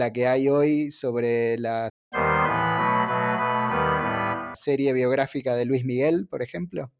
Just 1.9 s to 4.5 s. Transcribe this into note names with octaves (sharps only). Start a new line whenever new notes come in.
D#2 D#3 G3 B3 C5 C6
A2 E3 B3 B4 B5
B2 F#3 A3
B2 F#3 A3 B4 B5
B2 A3 B4 B5
D#2 D#3 G3 B3 B4 B5
A2 G3 B3 B4 B5